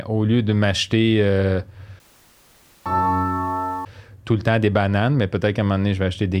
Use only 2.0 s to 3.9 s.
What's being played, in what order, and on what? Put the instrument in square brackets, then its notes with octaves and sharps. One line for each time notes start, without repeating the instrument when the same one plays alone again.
[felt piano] F#2 [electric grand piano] A5 C#6 E6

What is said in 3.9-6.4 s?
tout le temps des bananes, mais peut-être qu'à un moment donné, je vais acheter des